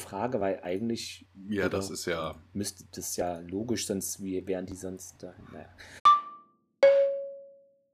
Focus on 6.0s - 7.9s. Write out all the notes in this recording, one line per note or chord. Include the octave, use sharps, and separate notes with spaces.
D6
C#5